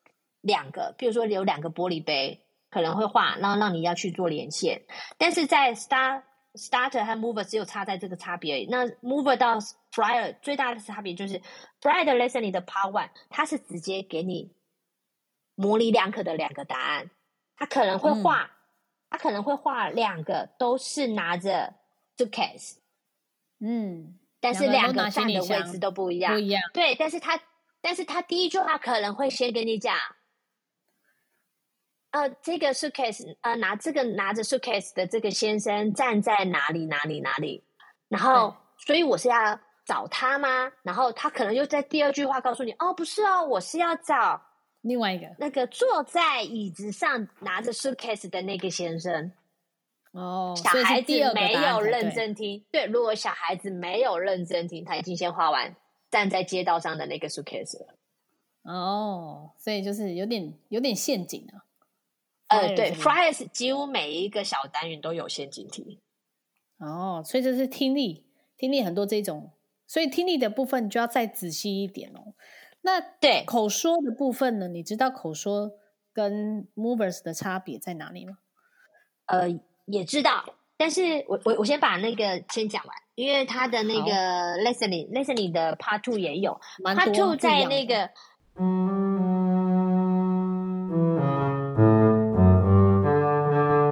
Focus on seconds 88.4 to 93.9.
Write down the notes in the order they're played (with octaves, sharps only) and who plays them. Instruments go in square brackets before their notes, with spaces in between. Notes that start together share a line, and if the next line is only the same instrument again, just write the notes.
[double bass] F#3
G3
F#3
E3
C#3
A2
F#2
G2
D3
D3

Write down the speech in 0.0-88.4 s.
两个，比如说有两个玻璃杯，可能会画，然后让你要去做连线。但是在 Star Starter 和 Mover 只有差在这个差别而已。那 Mover 到 Flyer 最大的差别就是 Flyer 的 Listening 的 Part One，它是直接给你 模棱两可的两个答案。它可能会画，它、嗯、可能会画两个都是拿着 suitcase，嗯，但是两个站的位置都不一样，不一样。对，但是它，但是他第一句话可能会先跟你讲。呃，这个 suitcase，呃，拿这个拿着 suitcase 的这个先生站在哪里哪里哪里？然后，所以我是要找他吗？然后他可能又在第二句话告诉你，哦，不是哦，我是要找 另外一个那个坐在椅子上拿着 suitcase 的那个先生。哦，小孩子没有认真听，对，对，如果小孩子没有认真听，他已经先画完 站在街道上的那个 suitcase 了。哦，所以就是有点有点陷阱啊。呃，对，Flyers 几乎每一个小单元都有陷阱题。哦，所以这是听力，听力很多这种，所以听力的部分就要再仔细一点哦。那对口说的部分呢？你知道口说 跟 movers 的差别在哪里吗？呃，也知道，但是我我我先把那个先讲完，因为他的那个 listening listening 的 part two 也有，part two 在那个，